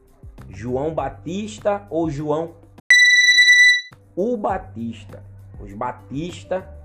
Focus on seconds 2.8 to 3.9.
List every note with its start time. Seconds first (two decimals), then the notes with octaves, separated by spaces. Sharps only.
2.90 B6